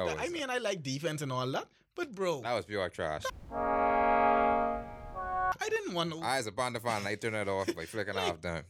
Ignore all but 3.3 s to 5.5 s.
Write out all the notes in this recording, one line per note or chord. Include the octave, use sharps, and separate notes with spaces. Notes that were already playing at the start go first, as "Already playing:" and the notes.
A#3 C#4 G#4 D#5
F#4 C#5 F#5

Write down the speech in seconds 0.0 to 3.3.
that God. I mean, I like defense and all that, but bro, that was pure trash.